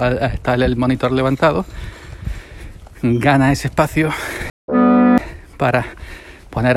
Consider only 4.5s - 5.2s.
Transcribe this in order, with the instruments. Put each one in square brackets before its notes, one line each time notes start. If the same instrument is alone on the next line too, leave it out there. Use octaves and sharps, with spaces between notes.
[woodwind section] D2 D3 G3 B3